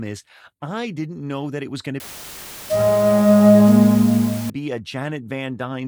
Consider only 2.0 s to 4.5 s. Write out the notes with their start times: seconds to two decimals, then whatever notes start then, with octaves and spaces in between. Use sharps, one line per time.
2.70 A2 G#3 D#5
3.66 A#3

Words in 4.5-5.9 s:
be a Janet Van Dyne